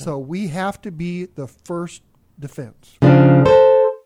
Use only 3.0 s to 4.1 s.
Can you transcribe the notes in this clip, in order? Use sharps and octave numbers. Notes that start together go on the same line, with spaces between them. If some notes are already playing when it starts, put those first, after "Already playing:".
C#3 F3 D4
A4 C5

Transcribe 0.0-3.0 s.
And so we have to be the first defense.